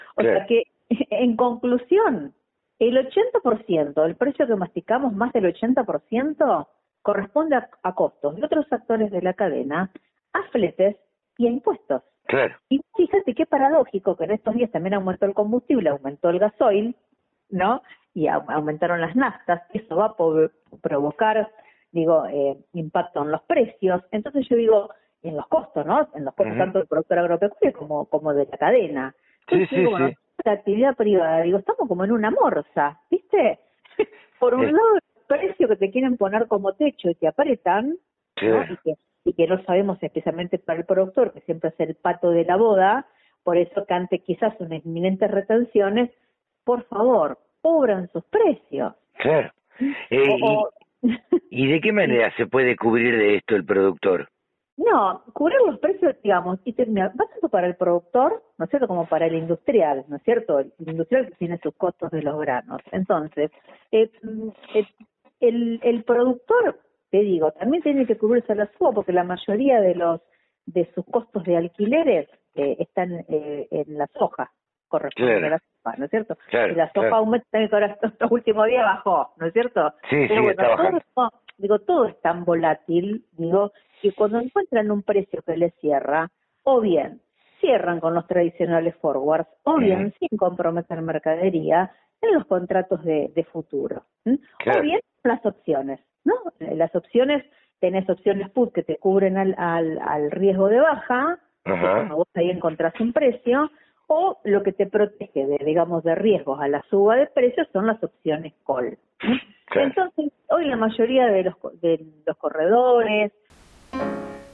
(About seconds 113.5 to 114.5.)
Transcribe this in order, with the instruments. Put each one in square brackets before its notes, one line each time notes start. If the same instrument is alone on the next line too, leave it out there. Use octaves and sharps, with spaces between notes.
[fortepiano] C4
G#1 G#2 F3 C#4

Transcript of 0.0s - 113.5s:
O sea que, en conclusión, el 80%, del precio que masticamos, más del 80%, corresponde a, costos de otros actores de la cadena, a fletes y a impuestos. Claro. Y fíjate qué paradójico que en estos días también aumentó el combustible, aumentó el gasoil, ¿no? Y aumentaron las naftas, eso va a provocar, digo, eh, impacto en los precios. Entonces yo digo, en los costos, ¿no? En los costos tanto del productor agropecuario como, como de la cadena. sí, sí, sí. La actividad privada, digo, estamos como en una morsa, ¿viste? Por un lado, precio que te quieren poner como techo y te apretan, y, que, no sabemos especialmente para el productor, que siempre es el pato de la boda, por eso que ante quizás unas inminentes retenciones, por favor, cobran sus precios. Claro. Eh, y, de qué manera se puede cubrir de esto el productor? No, cubrir los precios, digamos, y terminar, tanto para el productor, ¿no es cierto?, como para el industrial, ¿no es cierto? El industrial tiene sus costos de los granos. Entonces, eh, mm, eh, el, el productor, te digo, también tiene que cubrirse la suba porque la mayoría de los de sus costos de alquileres eh, están eh, en la soja, corresponde a la soja, ¿no es cierto? y la soja aumenta que ahora estos últimos días bajó, ¿no es cierto? Sí, Pero sí, bueno, todo, digo, todo es tan volátil, digo, que cuando encuentran un precio que les cierra, o bien cierran con los tradicionales forwards, o bien sin comprometer mercadería en los contratos de, de futuro. O bien las opciones, ¿no? Eh, las opciones, tenés opciones put que te cubren al, al, al riesgo de baja, Ajá. vos ahí encontrás un precio, o lo que te protege de, digamos, de riesgos a la suba de precios son las opciones call. Entonces, hoy la mayoría de los, de los corredores,